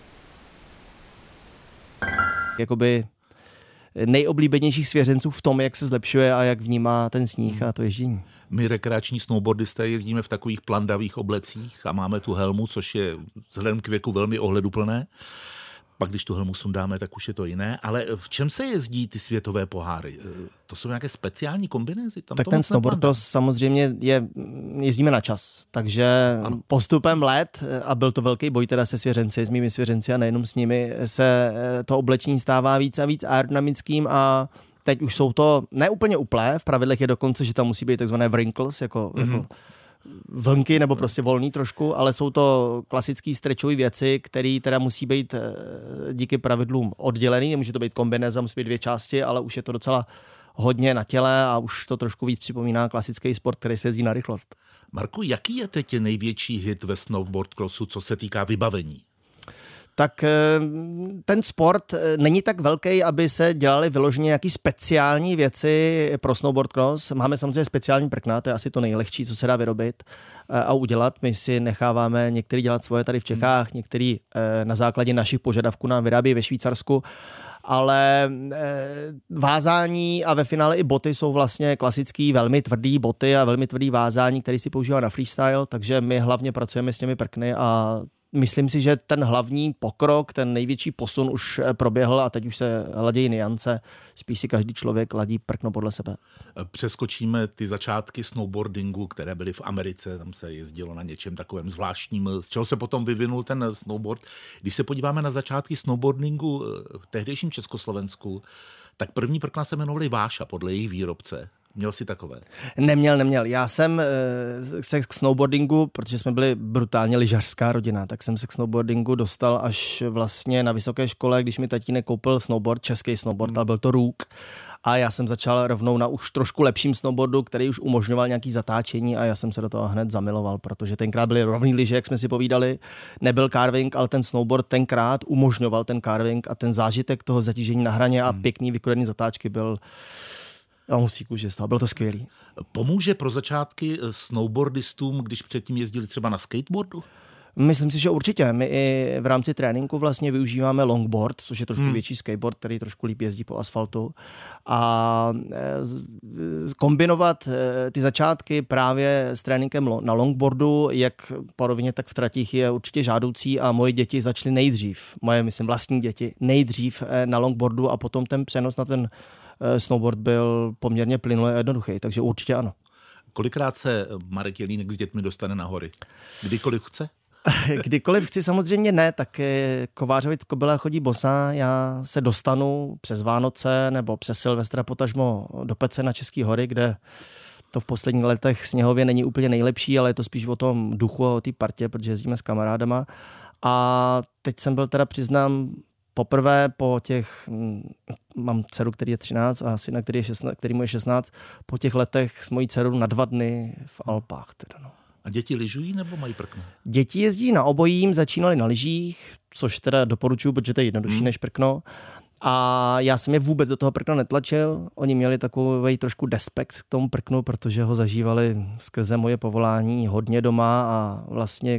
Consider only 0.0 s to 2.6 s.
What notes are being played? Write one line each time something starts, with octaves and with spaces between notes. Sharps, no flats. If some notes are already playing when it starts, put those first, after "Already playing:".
G6
B6
G#6
F6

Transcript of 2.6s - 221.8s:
jakoby nejoblíbenějších svěřenců v tom, jak se zlepšuje a jak vnímá ten sníh a to ježdění. My rekreační snowboardisté jezdíme v takových plandavých oblecích a máme tu helmu, což je vzhledem k věku velmi ohleduplné. Pak, když tu helmu sundáme, tak už je to jiné. Ale v čem se jezdí ty světové poháry? To jsou nějaké speciální kombinézy? Tam tak ten snowboard to samozřejmě je, jezdíme na čas. Takže ano. postupem let, a byl to velký boj teda se svěřenci, s mými svěřenci a nejenom s nimi, se to oblečení stává víc a víc aerodynamickým a teď už jsou to neúplně uplé, v pravidlech je dokonce, že tam musí být takzvané wrinkles, jako, mm-hmm. jako vlnky nebo prostě volný trošku, ale jsou to klasické stretchové věci, které teda musí být eh, díky pravidlům oddělený, nemůže to být kombineza, musí být dvě části, ale už je to docela hodně na těle a už to trošku víc připomíná klasický sport, který se jezdí na rychlost. Marku, jaký je teď největší hit ve snowboard crossu, co se týká vybavení? Tak eh, ten sport eh, není tak velký, aby se dělali vyloženě nějaký speciální věci pro snowboard cross. Máme samozřejmě speciální prkna, to je asi to nejlehčí, co se dá vyrobit eh, a udělat. My si necháváme některý dělat svoje tady v Čechách, některý na základě našich požadavků nám vyrábí ve Švýcarsku ale vázání a ve finále i boty jsou vlastně klasický, velmi tvrdý boty a velmi tvrdý vázání, který si používá na freestyle, takže my hlavně pracujeme s těmi prkny a myslím si, že ten hlavní pokrok, ten největší posun už eh, proběhl a teď už se hladějí niance. Spíš si každý člověk ladí prkno podle sebe. Přeskočíme ty začátky snowboardingu, které byly v Americe, tam se jezdilo na něčem takovém zvláštním, z čeho se potom vyvinul ten snowboard. Když se podíváme na začátky snowboardingu eh, v tehdejším Československu, tak první prkna se jmenovaly Váša podle jejich výrobce. Měl jsi takové? Neměl, neměl. Já jsem se k snowboardingu, protože jsme byli brutálně lyžařská rodina, tak jsem se k snowboardingu dostal až vlastně na vysoké škole, když mi tatínek koupil snowboard, český snowboard, hmm. ale byl to růk. A já jsem začal rovnou na už trošku lepším snowboardu, který už umožňoval nějaký zatáčení a já jsem se do toho hned zamiloval, protože tenkrát byly rovný lyže, jak jsme si povídali. Nebyl carving, ale ten snowboard tenkrát umožňoval ten carving a ten zážitek toho zatížení na hraně a hmm. pěkný vykorený zatáčky byl já musí že stál, bylo to skvělý. Pomůže pro začátky snowboardistům, když předtím jezdili třeba na skateboardu? Myslím si, že určitě. My i v rámci tréninku vlastně využíváme longboard, což je trošku hmm. větší skateboard, který trošku líp jezdí po asfaltu. A e, kombinovat e, ty začátky právě s tréninkem na longboardu, jak po rovině, tak v tratích, je určitě žádoucí a moje děti začaly nejdřív, moje, myslím, vlastní děti, nejdřív na longboardu a potom ten přenos na ten snowboard byl poměrně plynulý a jednoduchý, takže určitě ano. Kolikrát se Marek Jelínek s dětmi dostane na hory? Kdykoliv chce? Kdykoliv chci, samozřejmě ne, tak Kovářovic Kobila chodí bosa, já se dostanu přes Vánoce nebo přes Silvestra potažmo do Pece na Český hory, kde to v posledních letech sněhově není úplně nejlepší, ale je to spíš o tom duchu a o té partě, protože jezdíme s kamarádama. A teď jsem byl teda, přiznám, poprvé po těch, mm, mám dceru, který je 13 a syna, který, je 16, který mu je 16, po těch letech s mojí dcerou na dva dny v Alpách. Teda no. A děti lyžují nebo mají prkno? Děti jezdí na obojím, začínali na lyžích, což teda doporučuji, protože to je jednodušší hmm. než prkno. A já jsem je vůbec do toho prkna netlačil. Oni měli takový trošku despekt k tomu prknu, protože ho zažívali skrze moje povolání hodně doma a vlastně